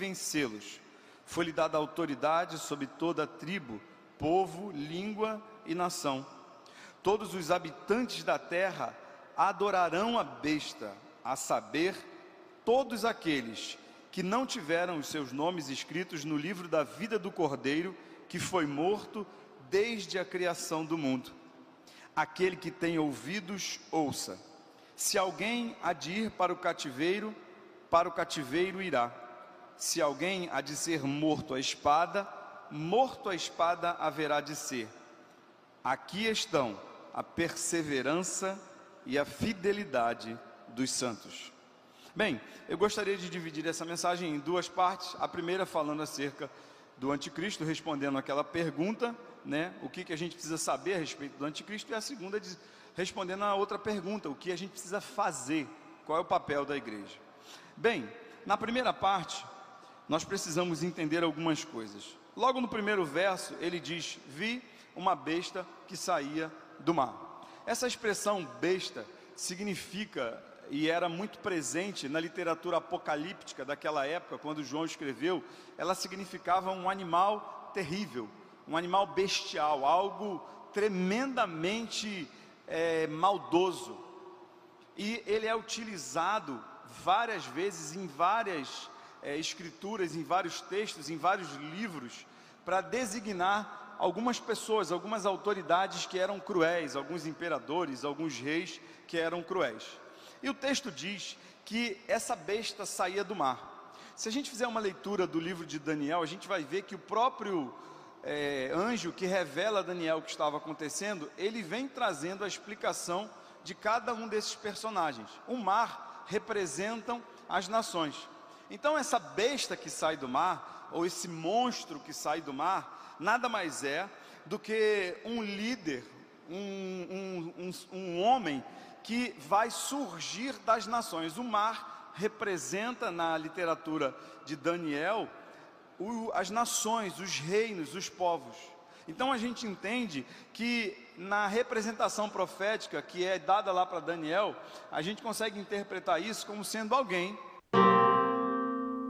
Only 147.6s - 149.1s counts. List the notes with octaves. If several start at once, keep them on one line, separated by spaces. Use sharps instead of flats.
A#3 C4 G4